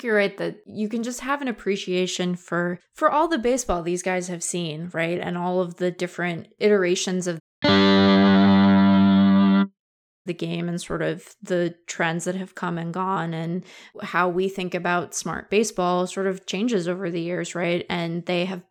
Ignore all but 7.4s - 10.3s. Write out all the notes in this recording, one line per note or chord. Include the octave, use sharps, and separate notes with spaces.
G3 D4